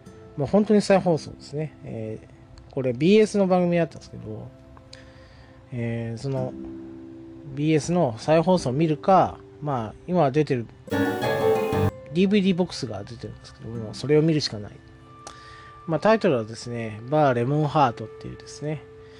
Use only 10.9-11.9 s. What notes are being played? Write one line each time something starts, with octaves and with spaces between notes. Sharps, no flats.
C#4 D4 A#4
F#4
D3 D4 G#4 C#5 D#5 G#5
C4 A4
F4 G#4
G2 D3 D#4